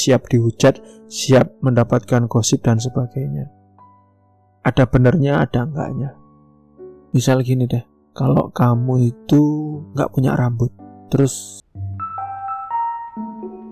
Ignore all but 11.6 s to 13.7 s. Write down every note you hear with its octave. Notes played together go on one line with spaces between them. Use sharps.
G2
E6
G5
E6
A#5
A3
F#4